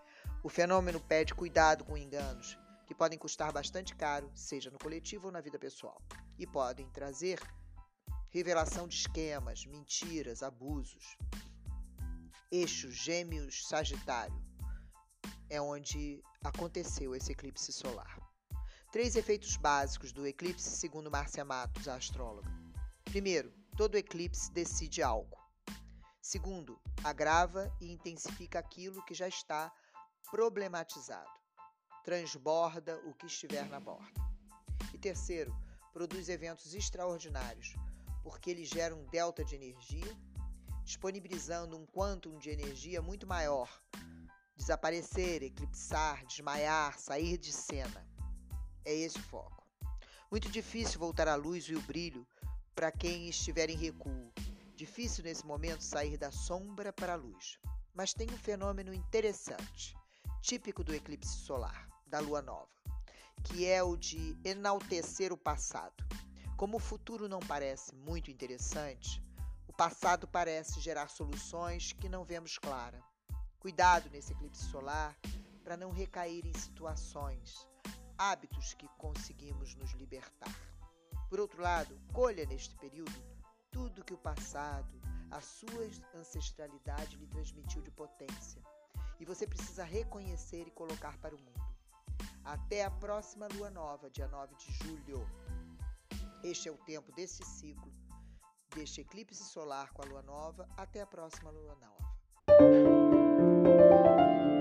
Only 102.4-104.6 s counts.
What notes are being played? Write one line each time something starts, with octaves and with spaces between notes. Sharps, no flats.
D5
D3 C5
E4
E4
F3
E4 C5
D5
E4 G5
E5
D3 F5
D3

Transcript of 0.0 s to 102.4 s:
O fenômeno pede cuidado com enganos, que podem custar bastante caro, seja no coletivo ou na vida pessoal, e podem trazer revelação de esquemas, mentiras, abusos. Eixo Gêmeos Sagitário é onde aconteceu esse eclipse solar. Três efeitos básicos do eclipse, segundo Márcia Matos, a astróloga. Primeiro, todo eclipse decide algo. Segundo, agrava e intensifica aquilo que já está problematizado. Transborda o que estiver na borda. E terceiro, produz eventos extraordinários, porque ele gera um delta de energia, disponibilizando um quantum de energia muito maior. Desaparecer, eclipsar, desmaiar, sair de cena. É esse o foco. Muito difícil voltar à luz e o brilho para quem estiver em recuo. Difícil nesse momento sair da sombra para a luz. Mas tem um fenômeno interessante típico do eclipse solar, da lua nova, que é o de enaltecer o passado. Como o futuro não parece muito interessante, o passado parece gerar soluções que não vemos clara. Cuidado nesse eclipse solar para não recair em situações, hábitos que conseguimos nos libertar. Por outro lado, colha neste período tudo que o passado, a sua ancestralidade lhe transmitiu de potência e você precisa reconhecer e colocar para o mundo. Até a próxima lua nova, dia 9 de julho. Este é o tempo deste ciclo, deste eclipse solar com a lua nova, até a próxima lua nova.